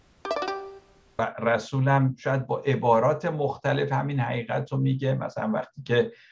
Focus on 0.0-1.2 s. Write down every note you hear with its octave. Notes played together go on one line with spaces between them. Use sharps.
G4
E5
D5
F#4
G4